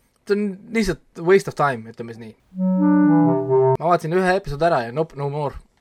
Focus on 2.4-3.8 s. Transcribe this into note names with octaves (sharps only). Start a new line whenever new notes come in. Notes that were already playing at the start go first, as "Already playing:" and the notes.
F#3
D4
E3
C3
C3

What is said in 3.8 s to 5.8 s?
ma vaatasin ühe episoodi ära ja nope, no more